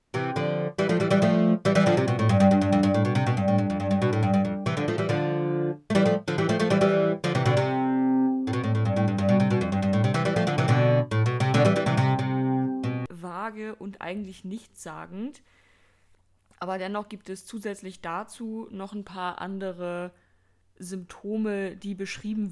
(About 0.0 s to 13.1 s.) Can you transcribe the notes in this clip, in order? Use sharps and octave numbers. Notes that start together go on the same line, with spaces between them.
C3 E3
D3 F3
E3 G3
F3 A3
E3 G3
E3 G3
F3 A3
E3 G3
E3 G3
D3 F3
C3
B2
A2
G2
G2
G2
G2
F2
G2
A2
B2
C3
B2
G2
A2
G2
F2
G2
G2
B2
A2
G2
G2
F2
C3 E3
D3 F3
F3 A3
E3 G3
D3 F3
A3
E3 G3
F3 A3
D3 F3
E3 G3
F3 A3
F3 A3
E3 G3
E3 G3
D3 F3
C3 E3
B2 D3
C3
A2
B2
A2
A2
G2
A2
G2
G2
B2
C3
B2
F2
G2
G2
A2
C3
C3 E3
E3 G3
F3 A3
D3 F3
C3 E3
B2 D3
A2
B2
C3
B2 D3
E3 G3
E3 G3
C3 E3
C3
C3
B2